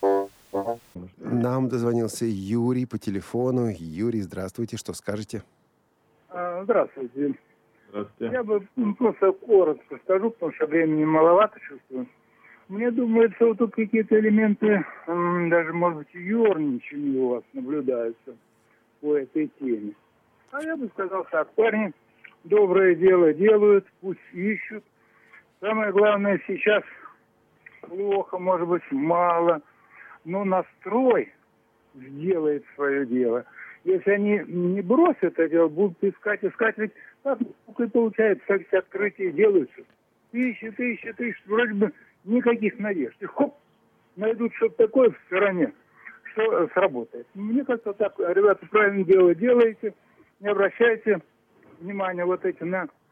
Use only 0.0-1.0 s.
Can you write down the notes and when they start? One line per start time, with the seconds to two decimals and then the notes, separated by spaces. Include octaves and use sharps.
0.03 G2
0.54 G2
0.65 A#2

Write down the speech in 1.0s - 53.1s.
нам дозвонился Юрий по телефону. Юрий, здравствуйте, что скажете? А, здравствуйте. Здравствуйте. Я бы просто коротко скажу, потому что времени маловато чувствую. Мне думается, вот тут какие-то элементы, даже, может быть, ерничания у вас наблюдаются по этой теме. А я бы сказал так, парни, доброе дело делают, пусть ищут. Самое главное сейчас плохо, может быть, мало, но настрой сделает свое дело. Если они не бросят это дело, будут искать, искать, ведь так и получается, как эти открытия делаются. Ищут, ищут, ищут, вроде бы никаких надежд. И хоп, найдут что-то такое в стороне, что сработает. Мне кажется, так, ребята, правильно дело делаете, не обращайте внимание вот эти на